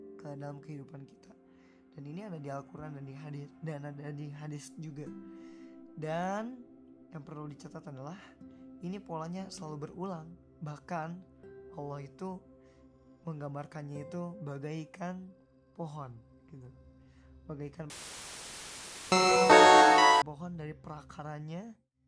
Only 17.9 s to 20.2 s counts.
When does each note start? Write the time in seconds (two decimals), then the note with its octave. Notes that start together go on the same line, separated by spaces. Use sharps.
19.12 F#3 E6 C7
19.29 B4
19.49 D#4 F#4 A4 C#5 F5
19.98 B5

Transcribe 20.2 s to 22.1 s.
pohon dari perakaranya